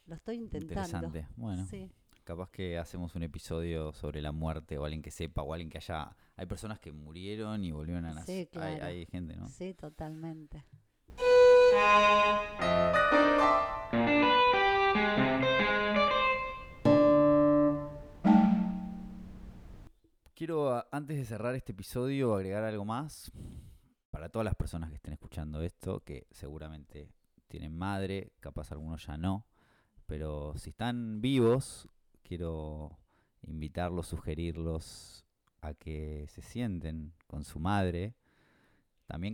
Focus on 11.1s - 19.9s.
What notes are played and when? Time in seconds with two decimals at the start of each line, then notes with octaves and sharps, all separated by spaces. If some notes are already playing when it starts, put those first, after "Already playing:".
11.20 B4
11.75 G#3
12.59 F2 F3 D#5 E5
12.93 D5 D#6 F#6 A#6
13.11 C4 D4 D#4 A#4 C5 D5
13.38 E5 G5 A5 C6 D6
13.93 A#2
14.07 D4
14.22 B4
14.53 G4
14.95 G#3
15.17 C3
15.43 C5
15.59 G#3
15.96 D5
16.11 C5
16.85 D3
18.24 F#3 G3 A3 D#4 G5 A5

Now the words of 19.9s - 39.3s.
Quiero, antes de cerrar este episodio, agregar algo más. Para todas las personas que estén escuchando esto, que seguramente tienen madre, capaz algunos ya no. Pero si están vivos, quiero invitarlos, sugerirlos a que se sienten con su madre, también